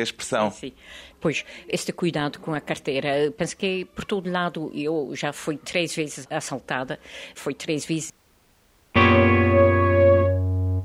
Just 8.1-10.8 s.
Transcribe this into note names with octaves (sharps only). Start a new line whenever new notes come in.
F#2 A#2 B3 G4 C#5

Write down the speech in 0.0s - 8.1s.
a expressão. Sim. Pois, este cuidado com a carteira, penso que por todo lado, eu já fui três vezes assaltada, foi três vezes